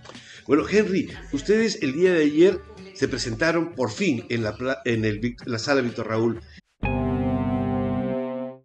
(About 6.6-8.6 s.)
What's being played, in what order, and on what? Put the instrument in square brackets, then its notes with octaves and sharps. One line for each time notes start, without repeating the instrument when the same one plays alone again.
[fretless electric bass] G1 [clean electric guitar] C2 G#5 [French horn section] C3 [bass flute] B3